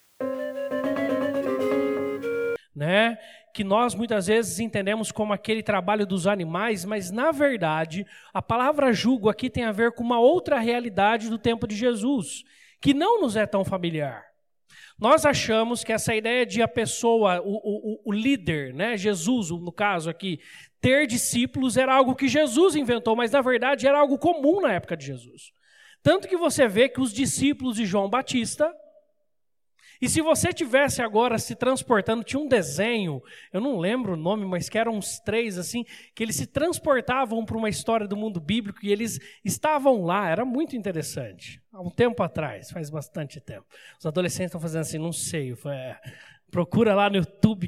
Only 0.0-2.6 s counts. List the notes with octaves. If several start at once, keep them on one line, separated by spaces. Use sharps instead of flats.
C4 C#5
D5
C#5
C4 D5
C#4 D#5
C#4 E5
C4 D#5
C#4 D5
C#4 C#5
F#4
C4 G4
C4 G#4
C#4
C#4
A#4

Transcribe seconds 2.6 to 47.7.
né? Que nós muitas vezes entendemos como aquele trabalho dos animais, mas na verdade, a palavra jugo aqui tem a ver com uma outra realidade do tempo de Jesus, que não nos é tão familiar. Nós achamos que essa ideia de a pessoa, o, o, o líder, né, Jesus, no caso aqui, ter discípulos era algo que Jesus inventou, mas na verdade era algo comum na época de Jesus. Tanto que você vê que os discípulos de João Batista e se você tivesse agora se transportando, tinha um desenho, eu não lembro o nome, mas que eram uns três assim, que eles se transportavam para uma história do mundo bíblico e eles estavam lá, era muito interessante. Há um tempo atrás, faz bastante tempo. Os adolescentes estão fazendo assim, não sei, foi, é, procura lá no YouTube